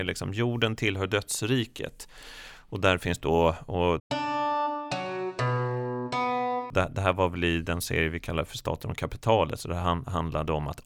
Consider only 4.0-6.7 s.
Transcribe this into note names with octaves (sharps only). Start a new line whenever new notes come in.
D4
F#3
B2
B3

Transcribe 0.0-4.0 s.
är liksom, jorden tillhör dödsriket. Och där finns då, och